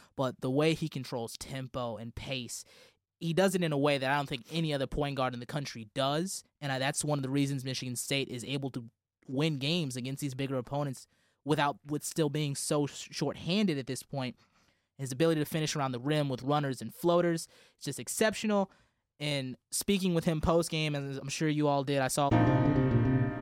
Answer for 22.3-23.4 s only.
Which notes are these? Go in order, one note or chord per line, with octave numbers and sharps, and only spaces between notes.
G2 A#2 F3 C4 D#4
C3
D3
C3
A#2
C3